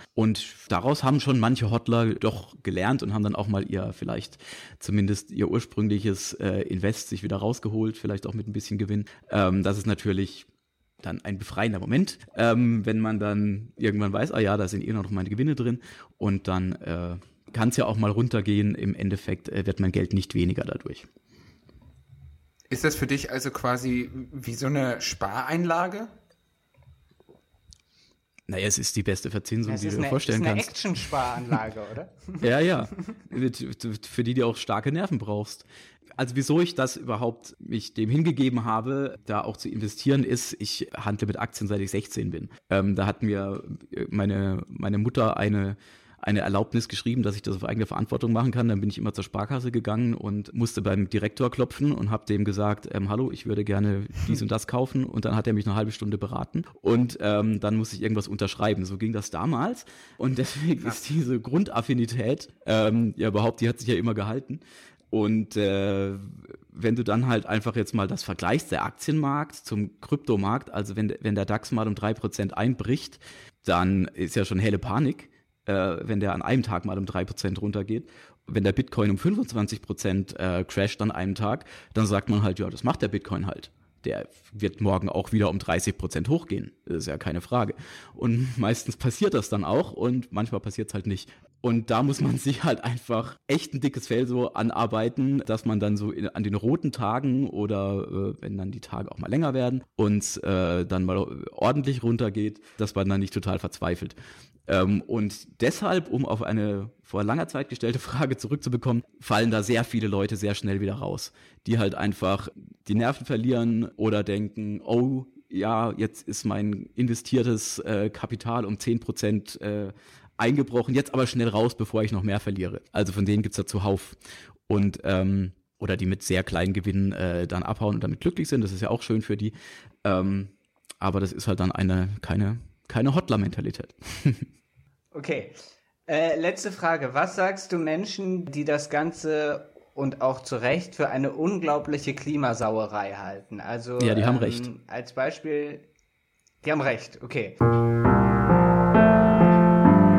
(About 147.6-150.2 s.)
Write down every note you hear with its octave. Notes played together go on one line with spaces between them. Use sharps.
A#2
C2
F3
A3
F3
G2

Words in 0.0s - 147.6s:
Und daraus haben schon manche Hodler doch gelernt und haben dann auch mal ihr vielleicht zumindest ihr ursprüngliches äh, Invest sich wieder rausgeholt, vielleicht auch mit ein bisschen Gewinn. Ähm, das ist natürlich dann ein befreiender Moment, ähm, wenn man dann irgendwann weiß, ah ja, da sind eh noch meine Gewinne drin und dann äh, kann es ja auch mal runtergehen. Im Endeffekt äh, wird mein Geld nicht weniger dadurch. ist das für dich also quasi wie so eine Spareinlage? Naja, es ist die beste Verzinsung, Das die du dir vorstellen ist eine kannst. Action-Sparanlage, oder? Ja, ja. Für die du auch starke Nerven brauchst. Also wieso ich das überhaupt mich dem hingegeben habe, da auch zu investieren, ist, ich handle mit Aktien seit ich 16 bin. Ähm, da hat mir meine, meine Mutter eine eine Erlaubnis geschrieben, dass ich das auf eigene Verantwortung machen kann. Dann bin ich immer zur Sparkasse gegangen und musste beim Direktor klopfen und habe dem gesagt, ähm, hallo, ich würde gerne dies und das kaufen. Und dann hat er mich eine halbe Stunde beraten und ähm, dann musste ich irgendwas unterschreiben. So ging das damals. Und deswegen ist diese Grundaffinität, ähm, ja überhaupt, die hat sich ja immer gehalten. Und äh, wenn du dann halt einfach jetzt mal das vergleichst, der Aktienmarkt zum Kryptomarkt, also wenn, wenn der DAX mal um drei Prozent einbricht, dann ist ja schon helle Panik, äh, wenn der an einem Tag mal um drei Prozent runtergeht. Wenn der Bitcoin um 25% äh, crasht an einem Tag, dann sagt man halt, ja, das macht der Bitcoin halt. der wird morgen auch wieder um 30 Prozent hochgehen. Das ist ja keine Frage. Und meistens passiert das dann auch und manchmal passiert es halt nicht. Und da muss man sich halt einfach echt ein dickes Fell so anarbeiten, dass man dann so in, an den roten Tagen oder äh, wenn dann die Tage auch mal länger werden und äh, dann mal ordentlich runtergeht, dass man dann nicht total verzweifelt. Ähm, und deshalb, um auf eine vor langer Zeit gestellte Frage zurückzubekommen, fallen da sehr viele Leute sehr schnell wieder raus, die halt einfach die Nerven verlieren oder denken, oh, ja, jetzt ist mein investiertes äh, Kapital um zehn Prozent äh, eingebrochen, jetzt aber schnell raus, bevor ich noch mehr verliere. Also von denen gibt's da zuhauf. Und ähm, oder die mit sehr kleinen Gewinnen äh, dann abhauen und damit glücklich sind, das ist ja auch schön für die. Ähm, aber das ist halt dann eine keine keine Hotler-Mentalität. okay. Äh, letzte Frage. Was sagst du Menschen, die das Ganze und auch zu Recht für eine unglaubliche Klimasauerei halten? Also ja, die haben ähm, recht. Als Beispiel, die haben recht. Okay.